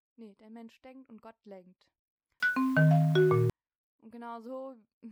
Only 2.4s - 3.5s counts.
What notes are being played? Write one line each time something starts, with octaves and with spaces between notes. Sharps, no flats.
F#6
C4
D#3
F5
F#4
A#2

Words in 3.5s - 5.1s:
Und genau so